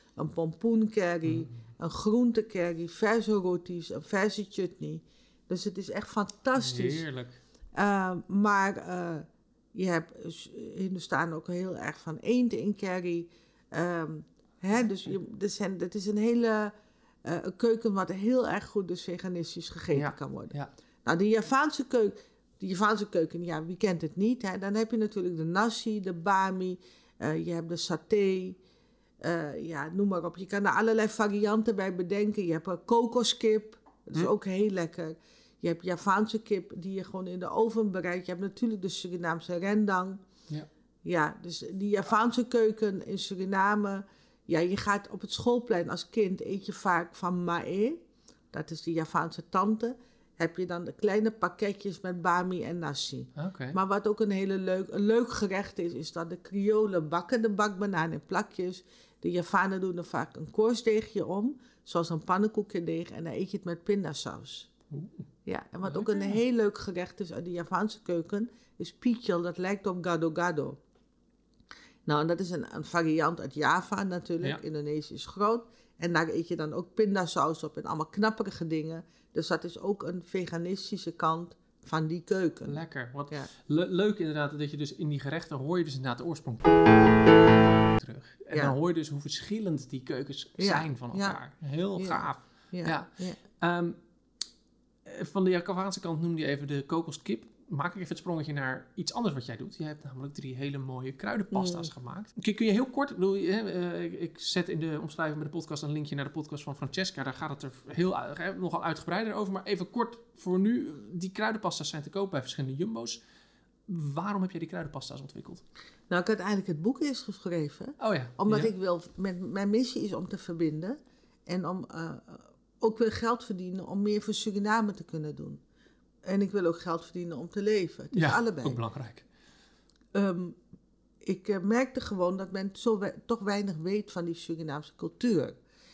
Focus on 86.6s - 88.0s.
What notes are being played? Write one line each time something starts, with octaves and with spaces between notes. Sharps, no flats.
E3 G#4
A2
A2
E3 A4
A2
A2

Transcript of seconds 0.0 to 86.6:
een pompoencurry, Mhm. een groentecurry, verse roties, een verse chutney. Dus het is echt fantastisch. Heerlijk. Uh, maar uh, je hebt Hindustan ook heel erg van eend in curry. Um, hè, dus je, zijn, het is een hele uh, een keuken wat heel erg goed dus veganistisch gegeten Ja, kan worden. Ja. Nou, de Javaanse keuken, de Javaanse keuken, ja, wie kent het niet? Hè? Dan heb je natuurlijk de nasi, de bami, uh, je hebt de saté. Uh, ja, noem maar op. Je kan er allerlei varianten bij bedenken. Je hebt een kokoskip, dat is Hm. ook heel lekker. Je hebt Javaanse kip die je gewoon in de oven bereidt. Je hebt natuurlijk de Surinaamse rendang. Ja. Ja, dus die Javaanse keuken in Suriname. Ja, je gaat op het schoolplein als kind eet je vaak van mae. Dat is de Javaanse tante. Heb je dan de kleine pakketjes met bami en nasi. Oké. Maar wat ook een hele leuk, een leuk gerecht is, is dat de Kriolen bakken de bakbanaan in plakjes. De Javanen doen er vaak een koorsteegje om, zoals een pannenkoekendeeg. En dan eet je het met pindasaus. Oeh. Ja, en wat ook een heel leuk gerecht is uit de Javaanse keuken, is pichel. Dat lijkt op gado-gado. Nou, en dat is een, een variant uit Java natuurlijk. Ja. Indonesië is groot. En daar eet je dan ook pindasaus op en allemaal knapperige dingen. Dus dat is ook een veganistische kant van die keuken. Lekker. Wat Ja. le- leuk inderdaad dat je dus in die gerechten hoor je dus inderdaad de oorsprong